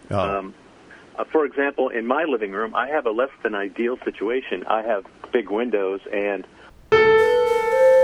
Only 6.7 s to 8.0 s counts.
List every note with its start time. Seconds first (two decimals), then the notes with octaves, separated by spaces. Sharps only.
6.92 A4
7.19 B4
7.46 A#4
7.72 C5